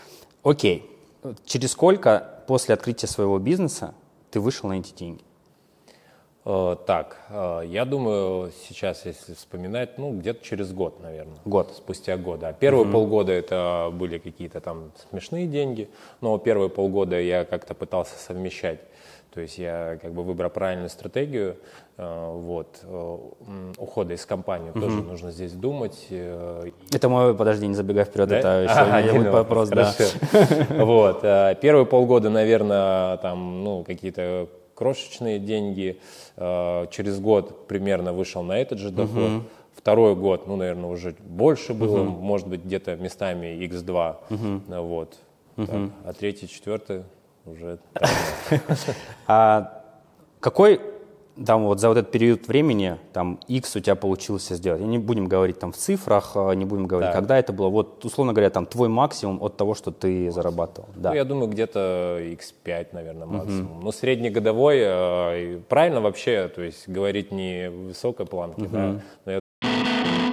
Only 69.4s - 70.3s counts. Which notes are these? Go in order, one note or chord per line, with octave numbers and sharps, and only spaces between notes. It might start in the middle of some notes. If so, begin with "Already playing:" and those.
A#2 A3 B3
A3 B3
F3 A3 B3